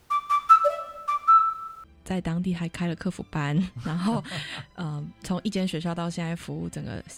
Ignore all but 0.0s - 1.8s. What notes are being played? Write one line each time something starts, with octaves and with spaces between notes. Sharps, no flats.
D6
D6
E6
D5
E5
D6
E6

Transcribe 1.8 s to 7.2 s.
在当地还开了客服班， 然后，嗯、从一间学校到现在服务整个